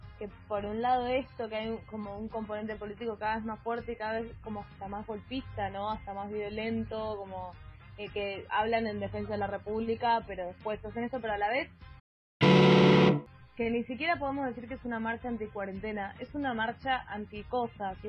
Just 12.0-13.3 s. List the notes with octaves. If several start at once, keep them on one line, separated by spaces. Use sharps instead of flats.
D3 F#3 A3 F4 B4